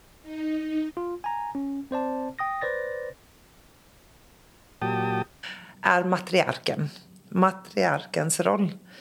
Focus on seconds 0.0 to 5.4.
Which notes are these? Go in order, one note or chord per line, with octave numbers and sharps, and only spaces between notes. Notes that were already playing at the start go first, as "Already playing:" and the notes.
D#4
F4
G#5 A#5
C#4
C4 C5 D5 A5
G5 D#6 A#6
B4 C5 D5 A6 A#6
A#2 F#3 G4 G5 A5 D#6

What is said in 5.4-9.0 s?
er matriarken. Matriarkens roll.